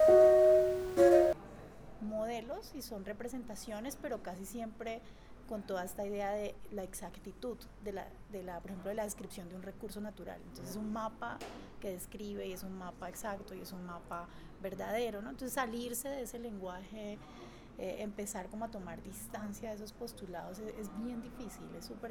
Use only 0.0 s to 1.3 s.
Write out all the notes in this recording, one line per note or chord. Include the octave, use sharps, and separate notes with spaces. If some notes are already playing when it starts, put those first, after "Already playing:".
Already playing: D#5
F#4
F4 C#5
D#5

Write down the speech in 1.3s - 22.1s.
modelos y son representaciones, pero casi siempre con toda esta idea de la exactitud de la, de la, por ejemplo, de la descripción de un recurso natural. Entonces es un mapa que describe y es un mapa exacto y es un mapa verdadero, ¿no? Entonces salirse de ese lenguaje, eh, empezar como a tomar distancia de esos postulados es, es bien difícil, es súper